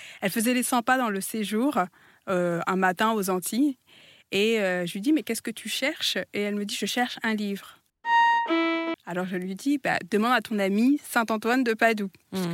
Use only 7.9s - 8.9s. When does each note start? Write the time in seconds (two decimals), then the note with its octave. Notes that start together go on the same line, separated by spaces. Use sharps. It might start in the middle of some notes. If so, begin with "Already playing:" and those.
8.07 A#5
8.47 E4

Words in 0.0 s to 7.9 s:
Elle faisait les 100 pas dans le séjour un matin aux Antilles, et je lui dis mais qu'est-ce que tu cherches? Et elle me dit je cherche un livre.